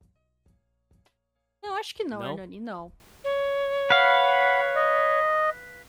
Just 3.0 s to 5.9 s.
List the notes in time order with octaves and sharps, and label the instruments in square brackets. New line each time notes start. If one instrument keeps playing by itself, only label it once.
[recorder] C#5
[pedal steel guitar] B4 F5 [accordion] F#5 B5
[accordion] D#5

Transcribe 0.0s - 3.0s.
Não, acho que não, Não? Hernani, não.